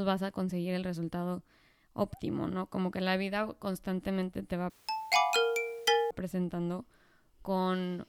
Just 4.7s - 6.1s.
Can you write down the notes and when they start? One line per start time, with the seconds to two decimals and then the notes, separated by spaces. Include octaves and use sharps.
4.89 A5
5.12 F5 F#5 G#5 B5 D6
5.33 A#4 F6 D#7
5.56 D7
5.87 A#4 G#5 A6 B6 G7